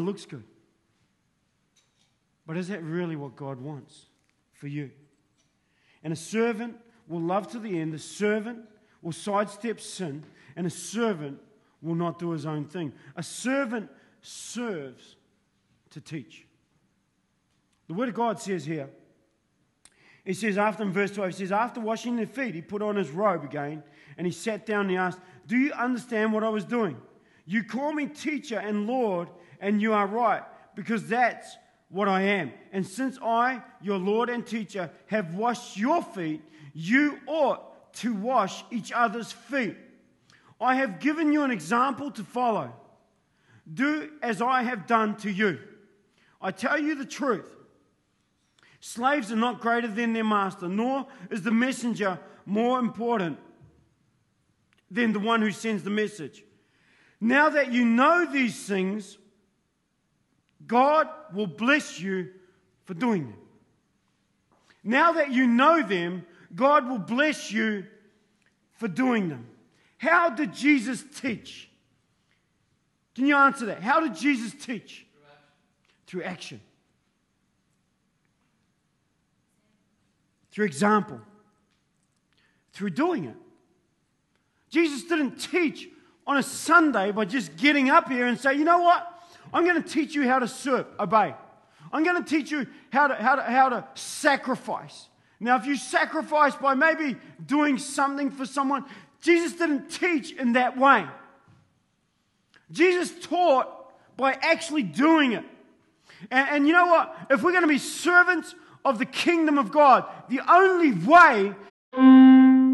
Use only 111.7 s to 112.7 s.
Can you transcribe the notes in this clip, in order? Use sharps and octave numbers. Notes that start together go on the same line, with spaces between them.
C4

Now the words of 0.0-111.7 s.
looks good. But is that really what God wants for you? And a servant will love to the end. The servant will sidestep sin. And a servant will not do his own thing. A servant serves to teach. The Word of God says here, he says after in verse 12, he says, after washing their feet, he put on his robe again and he sat down and he asked, Do you understand what I was doing? You call me teacher and Lord, and you are right, because that's what I am. And since I, your Lord and teacher, have washed your feet, you ought to wash each other's feet. I have given you an example to follow. Do as I have done to you. I tell you the truth. Slaves are not greater than their master, nor is the messenger more important than the one who sends the message. Now that you know these things, God will bless you for doing them. Now that you know them, God will bless you for doing them. How did Jesus teach? Can you answer that? How did Jesus teach? Through action. Through, example. Through doing it. Jesus didn't teach on a Sunday by just getting up here and say, you know what? I'm going to teach you how to serve, obey. I'm going to teach you how to, how to, how to sacrifice. Now, if you sacrifice by maybe doing something for someone, Jesus didn't teach in that way. Jesus taught by actually doing it. And, and you know what? If we're going to be servants of the kingdom of God, the only way